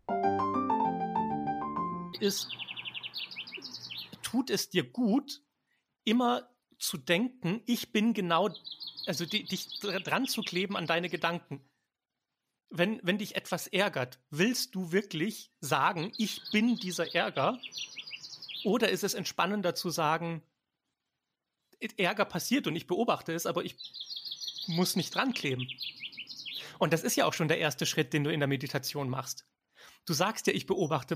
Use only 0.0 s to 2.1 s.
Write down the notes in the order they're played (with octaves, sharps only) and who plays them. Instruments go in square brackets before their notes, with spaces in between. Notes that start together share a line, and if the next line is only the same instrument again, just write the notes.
[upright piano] G3 F5
G2 G5
G2 C6
C4 D6
A3 A5
A5
F3 G5
A3 G5
D2 A5
D3 G5
D3 G5
D2 C6
F3 C6
F3